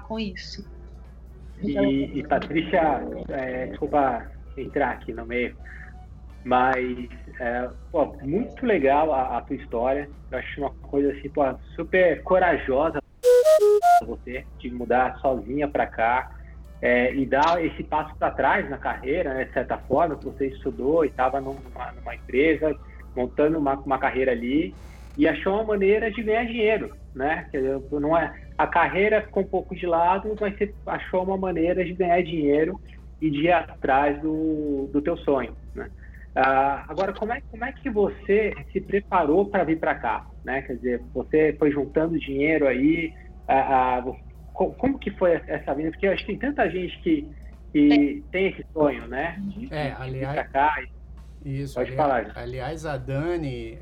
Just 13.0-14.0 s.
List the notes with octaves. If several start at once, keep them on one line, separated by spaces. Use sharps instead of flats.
B4
D#5
G#4
F5